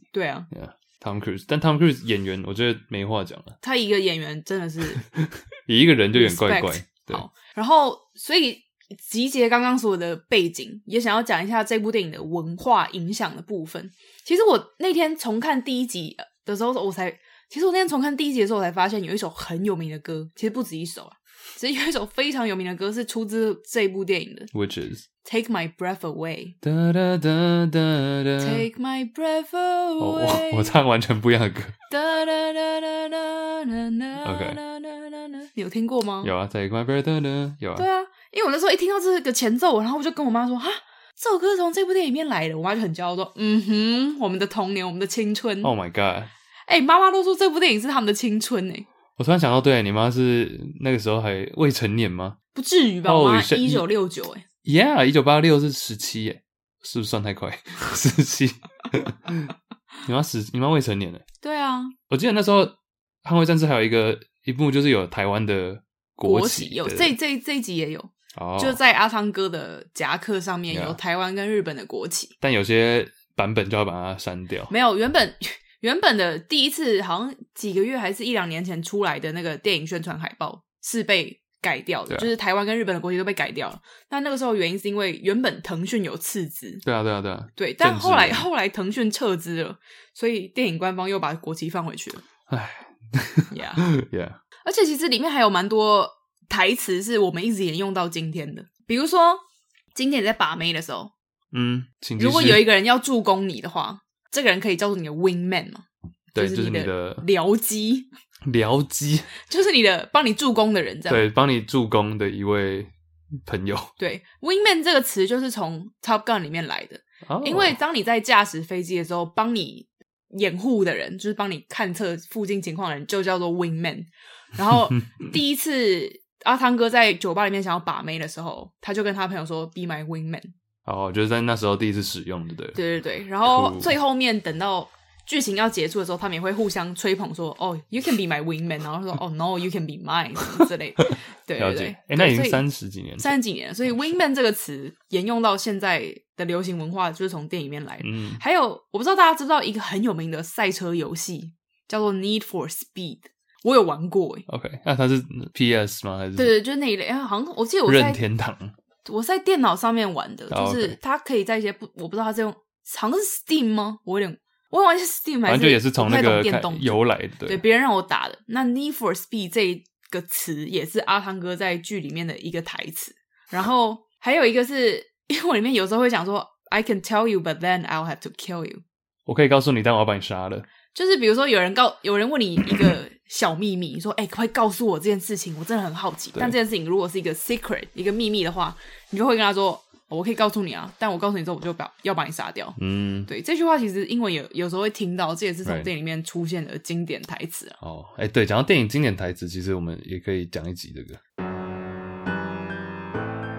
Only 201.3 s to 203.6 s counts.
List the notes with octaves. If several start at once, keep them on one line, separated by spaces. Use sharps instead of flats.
G1 F#2 F#3
F#2 E3 G3 F#6
G6
A1 A2 E3 A3 C4 F#6
G6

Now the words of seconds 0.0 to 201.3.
对啊，yeah，Tom Cruise，但 Tom Cruise 演员我觉得没话讲了，他一个演员真的是，你一个人就有点怪怪。对，好，然后所以集结刚刚所有的背景，也想要讲一下这部电影的文化影响的部分。其实我那天重看第一集的时候，我才。其实我那天重看第一集的时候，我才发现有一首很有名的歌，其实不止一首啊，只是有一首非常有名的歌是出自这部电影的，Which is Take My Breath Away。哒哒哒哒哒 Take My Breath Away。哦，我唱完全不一样的歌。哒哒哒哒哒哒 OK。你有听过吗？有啊，Take My Breath Away。有啊。对啊，因为我那时候一听到这个前奏，然后我就跟我妈说：“哈，这首歌是从这部电影里面来的。”我妈就很骄傲说：“嗯哼，我们的童年，我们的青春。” Oh my God。哎，妈妈都说这部电影是他们的青春呢。我突然想到，对，你妈是那个时候还未成年吗？不至于吧，我妈一九六九，哎，Yeah，一九八六是十七，哎，是不是算太快？十七，你妈十，你妈未成年呢？对啊，我记得那时候《捍卫战士》还有一个一部，就是有台湾的国旗，有这这这一集也有，哦，就在阿汤哥的夹克上面有台湾跟日本的国旗，但有些版本就要把它删掉，没有原本。原本的第一次好像几个月还是一两年前出来的那个电影宣传海报是被改掉的，啊、就是台湾跟日本的国旗都被改掉了。但那个时候原因是因为原本腾讯有斥资，对啊对啊对啊，对。但后来后来腾讯撤资了，所以电影官方又把国旗放回去了。哎，Yeah Yeah。而且其实里面还有蛮多台词是我们一直沿用到今天的。比如说，今天你在把妹的时候，嗯，如果有一个人要助攻你的话，这个人可以叫做你的 wingman 嘛？对，就是你的僚机。僚机 就是你的帮你助攻的人，这样。对，帮你助攻的一位朋友。对，wingman 这个词就是从 Top Gun 里面来的。哦，因为当你在驾驶飞机的时候，帮你 掩护的人，就是帮你看测附近情况的人，就叫做 wingman。然后第一次 阿汤哥在酒吧里面想要把妹的时候，他就跟他朋友说：“Be my wingman。” 哦，就是在那时候第一次使用的，对。对对对，然后最后面等到。剧情要结束的时候，他们也会互相吹捧说：“哦、oh,，you can be my wingman。”然后说：“哦、oh, no，you can be mine。” 之类的。对 对对，哎，那已经三十几年，三十几年。所以 “wingman” 这个词沿用到现在的流行文化，就是从电影里面来的。嗯，还有我不知道大家知不知道一个很有名的赛车游戏 叫做《Need for Speed》，我有玩过。哎，OK，那它是 PS 吗？还是？对对，就是那一类。好像我记得我在任天堂，我在电脑上面玩的，就是它可以在一些不，我不知道它是用，好像是 Steam 吗？我有点。我忘记 Steam 还是，反正也是从那个电动由来的。对，别人让我打的。那 Need for Speed 这个词也是阿汤哥在剧里面的一个台词。然后还有一个是，因为我里面有时候会讲说，I can tell you, but then I'll have to kill you。我可以告诉你，但我要把你杀了。就是比如说，有人告有人问你一个小秘密，你说，哎、欸，快告诉我这件事情，我真的很好奇。但这件事情如果是一个 secret，一个秘密的话，你就会跟他说。我可以告诉你啊，但我告诉你之后，我就把要把你杀掉。嗯，对，这句话其实英文有有时候会听到，这也是从电影里面出现的经典台词啊。哦，哎，对，讲到电影经典台词，其实我们也可以讲一集这个。